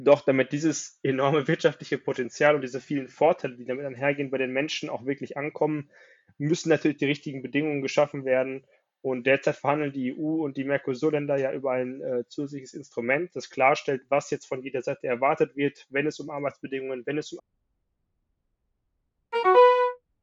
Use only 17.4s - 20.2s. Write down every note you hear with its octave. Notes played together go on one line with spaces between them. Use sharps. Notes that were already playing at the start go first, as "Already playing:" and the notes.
A#4
F#4
B4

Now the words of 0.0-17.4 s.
Doch damit dieses enorme wirtschaftliche Potenzial und diese vielen Vorteile, die damit einhergehen, bei den Menschen auch wirklich ankommen, müssen natürlich die richtigen Bedingungen geschaffen werden, und derzeit verhandeln die EU und die Mercosur-Länder ja über ein äh, zusätzliches Instrument, das klarstellt, was jetzt von jeder Seite erwartet wird, wenn es um Arbeitsbedingungen, wenn es um